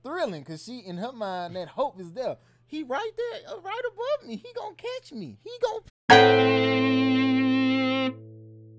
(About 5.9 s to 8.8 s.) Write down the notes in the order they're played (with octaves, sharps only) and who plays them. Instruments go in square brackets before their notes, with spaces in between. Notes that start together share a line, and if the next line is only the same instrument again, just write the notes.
[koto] A2 B4 G5 [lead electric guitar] C4 [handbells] F#5 A#5 G#6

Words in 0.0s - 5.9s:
thrilling because she in her mind that hope is there. He right there, uh, right above me. He gonna catch me. He gonna